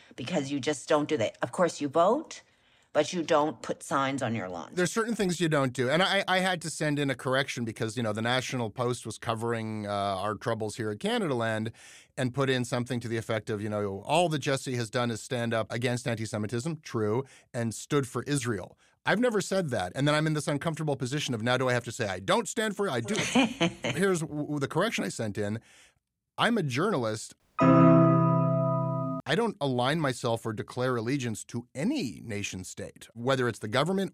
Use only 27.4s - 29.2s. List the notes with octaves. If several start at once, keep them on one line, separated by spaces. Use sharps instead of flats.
C3 E3 C4 E5 B5 D#6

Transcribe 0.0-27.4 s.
because you just don't do that. Of course, you vote, but you don't put signs on your lawn. There's certain things you don't do. And I, I had to send in a correction because, you know, the National Post was covering uh, our troubles here at Canadaland and put in something to the effect of, you know, all that Jesse has done is stand up against anti Semitism, true, and stood for Israel. I've never said that. And then I'm in this uncomfortable position of now do I have to say I don't stand for it? I do. Here's the correction I sent in. I'm a journalist.